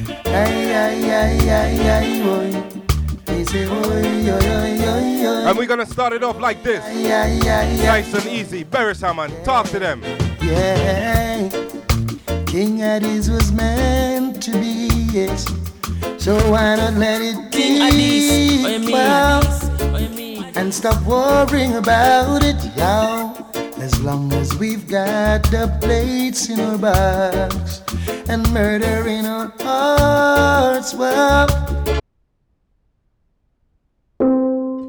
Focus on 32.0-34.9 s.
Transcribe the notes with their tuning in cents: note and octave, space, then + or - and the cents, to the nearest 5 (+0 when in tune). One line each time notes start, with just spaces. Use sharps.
C4 +0 C5 -15